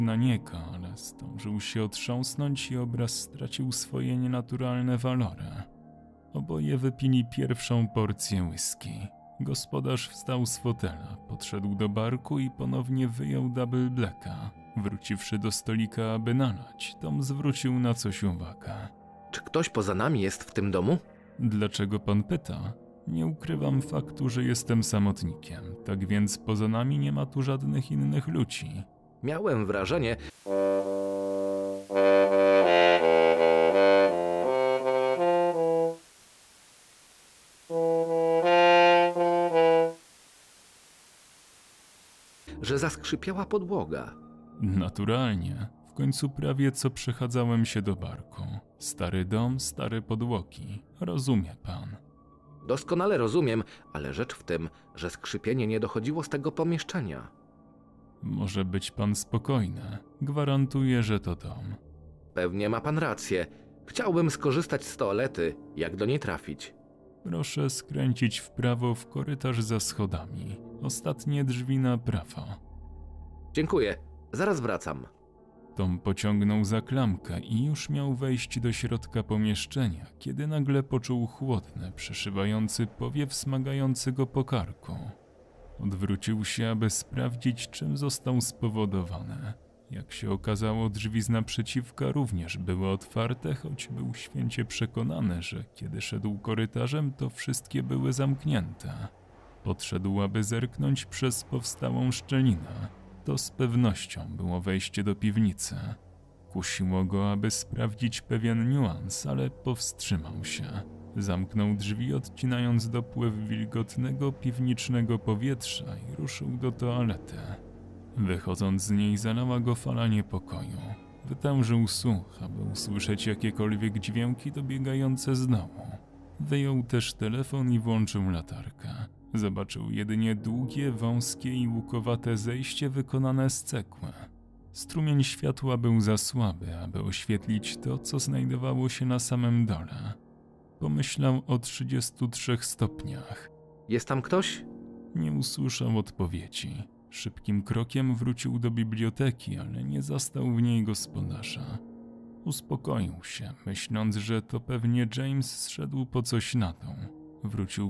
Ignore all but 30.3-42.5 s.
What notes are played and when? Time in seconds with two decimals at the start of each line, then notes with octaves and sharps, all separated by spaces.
30.46 G2
30.82 G2
31.90 G2
32.26 G2
32.63 F2
32.99 E2
33.35 E2
33.71 G2
34.08 F2
34.44 C3
34.80 C3
35.16 F3
35.52 E3
37.70 E3
38.06 E3
38.42 F3
39.15 F3
39.51 E3